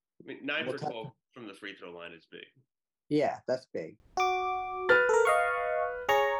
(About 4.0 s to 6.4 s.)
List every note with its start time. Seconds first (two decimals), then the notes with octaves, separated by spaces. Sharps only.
4.17 F#4 D6
4.89 B4 F6 A6
5.09 A4 A#4
5.25 D#5 F5 C#6
6.09 G#4 C#5 A#5 C#6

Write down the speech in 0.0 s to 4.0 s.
I mean, nine for t- twelve from the free throw line is big. yeah, that's big.